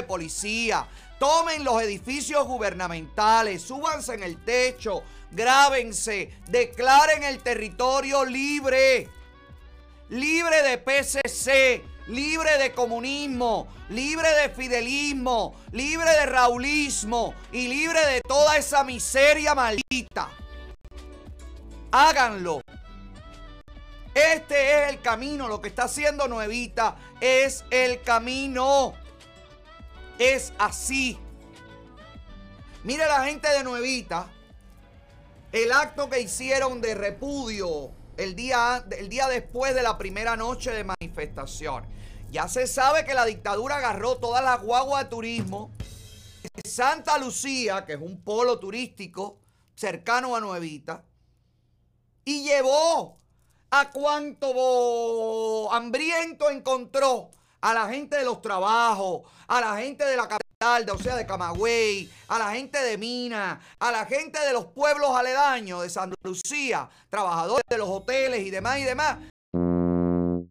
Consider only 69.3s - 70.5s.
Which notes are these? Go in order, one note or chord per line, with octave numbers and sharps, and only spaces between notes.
F2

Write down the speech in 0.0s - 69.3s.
policía, tomen los edificios gubernamentales, súbanse en el techo, grábense, declaren el territorio libre. Libre de PCC, libre de comunismo, libre de fidelismo, libre de raulismo. Y libre de toda esa miseria maldita. Háganlo. Este es el camino. Lo que está haciendo Nuevita es el camino. Es así. Mire la gente de Nuevita. El acto que hicieron de repudio el día, el día después de la primera noche de manifestación. Ya se sabe que la dictadura agarró todas las guaguas de turismo. Santa Lucía, que es un polo turístico cercano a Nuevita, y llevó a cuanto bo- hambriento encontró a la gente de los trabajos, a la gente de la capital, de, o sea, de Camagüey, a la gente de Mina, a la gente de los pueblos aledaños de Santa Lucía, trabajadores de los hoteles y demás y demás,